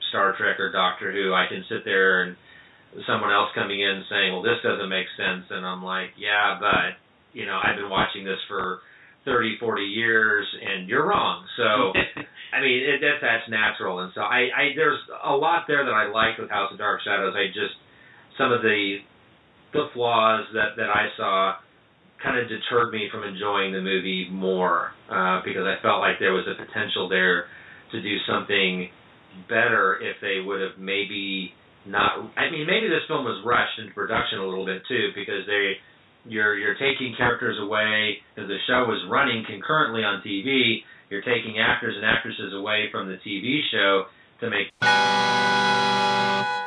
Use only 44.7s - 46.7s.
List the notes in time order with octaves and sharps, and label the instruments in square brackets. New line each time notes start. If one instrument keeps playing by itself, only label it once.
[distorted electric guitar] B2 G3 [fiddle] B4 G#5 [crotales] F#6 A#6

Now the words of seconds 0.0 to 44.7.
Star Trek or Doctor Who. I can sit there and someone else coming in saying, well, this doesn't make sense. And I'm like, yeah, but, you know, I've been watching this for 30, 40 years and you're wrong. So, I mean, it, that that's natural, and so I, I there's a lot there that I like with House of Dark Shadows. I just some of the the flaws that that I saw kind of deterred me from enjoying the movie more uh, because I felt like there was a potential there to do something better if they would have maybe not. I mean, maybe this film was rushed into production a little bit too because they you're you're taking characters away because the show was running concurrently on TV you're taking actors and actresses away from the TV show to make